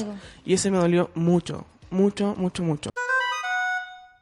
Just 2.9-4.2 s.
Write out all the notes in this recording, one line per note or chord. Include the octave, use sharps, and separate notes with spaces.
B4
C5
B5
D#6
F#5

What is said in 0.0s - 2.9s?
amigo. Y ese me dolió mucho, mucho, mucho, mucho.